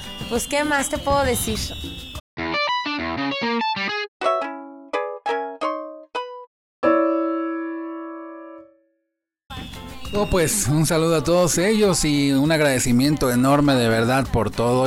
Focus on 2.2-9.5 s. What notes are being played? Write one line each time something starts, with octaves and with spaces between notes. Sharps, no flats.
E2
D5
B5
D4
E2
C#3
C#5
A#3
A5
G3
G#4
F#4 B4 C#5 E5
C#4 E4
G#4 B4 D5
C#4 A#4 E5 G#5
D#4 C#5 C6
B4 B5
E4 C#5 D5 E6